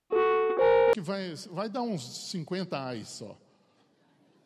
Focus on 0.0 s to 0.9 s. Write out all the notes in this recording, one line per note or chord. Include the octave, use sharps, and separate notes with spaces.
F#4 A4
A#4 C5 G#5